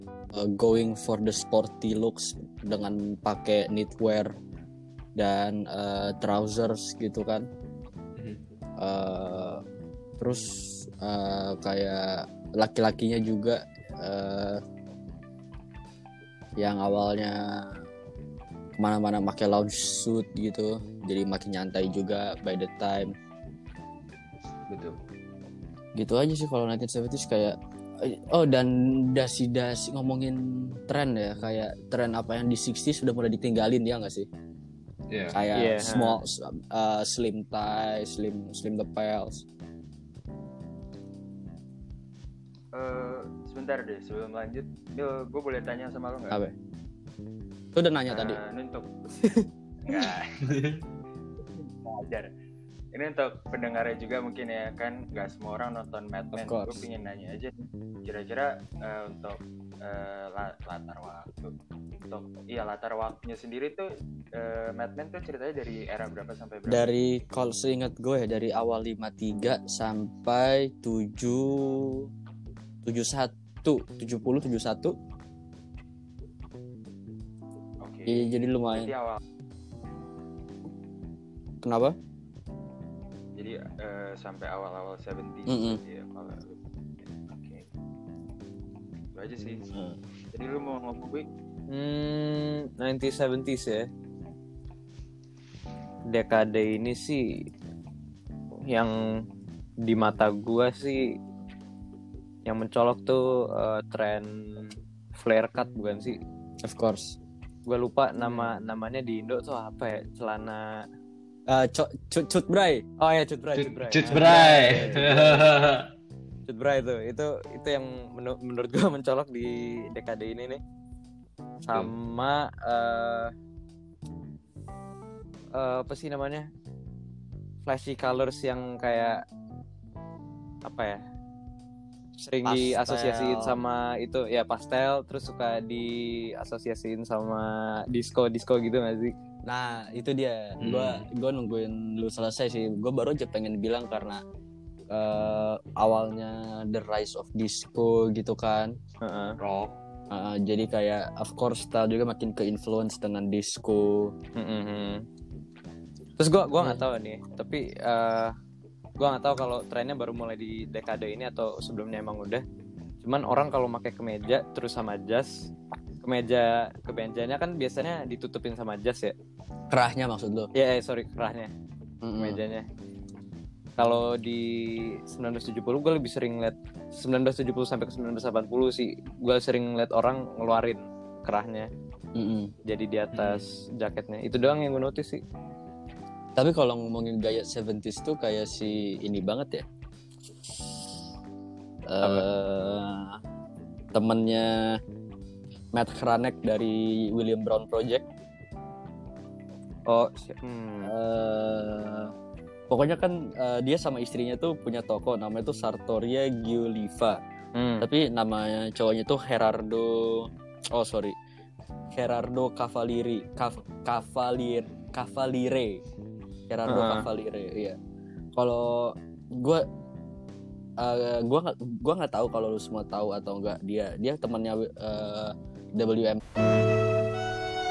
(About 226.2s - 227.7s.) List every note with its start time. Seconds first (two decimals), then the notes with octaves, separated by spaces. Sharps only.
226.35 A2 F#3 A3 E5
227.15 F#5